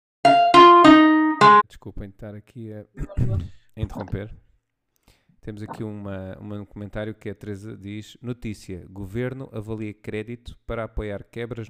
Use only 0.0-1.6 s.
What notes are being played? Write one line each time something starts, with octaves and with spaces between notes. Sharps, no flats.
F5
F4
D#4
G#3